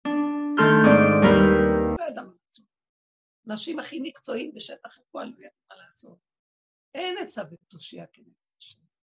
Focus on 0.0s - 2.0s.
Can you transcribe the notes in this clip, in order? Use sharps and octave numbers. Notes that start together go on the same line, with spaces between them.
D4
D#3 A3 A4 C6 F6 G6
G#2 C4 D5 C6
D#2 G3 A#3 A#4 B4 G6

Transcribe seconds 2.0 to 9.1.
לא ידע מה לעשות. אנשים הכי מקצועיים בשטח הפועל לא ידעו מה לעשות. אין עצה ותושיע כנגד השם.